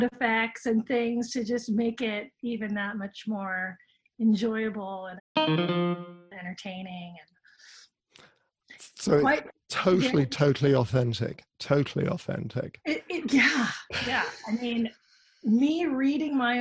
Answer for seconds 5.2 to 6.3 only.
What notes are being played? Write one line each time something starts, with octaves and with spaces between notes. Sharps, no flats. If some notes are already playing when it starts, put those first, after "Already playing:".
D#4
D#3
F3
F3